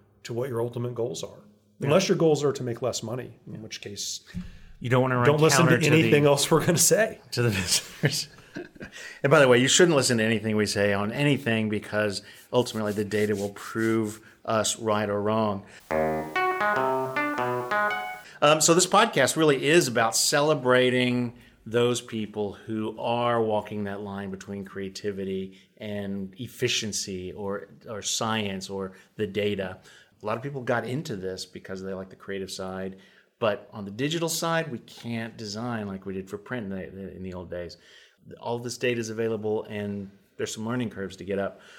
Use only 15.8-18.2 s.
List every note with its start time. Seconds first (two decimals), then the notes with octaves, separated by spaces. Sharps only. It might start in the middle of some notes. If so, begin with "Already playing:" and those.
15.91 D#2
16.36 F#4
16.61 G#3
16.76 C3
17.16 D4
17.38 B2
17.71 G#3
17.91 F#5